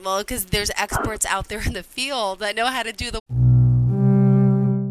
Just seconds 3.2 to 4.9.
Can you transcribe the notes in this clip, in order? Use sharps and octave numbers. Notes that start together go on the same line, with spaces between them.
B1
C3 G3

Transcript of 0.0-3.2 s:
Well, because there's experts out there in the field that know how to do the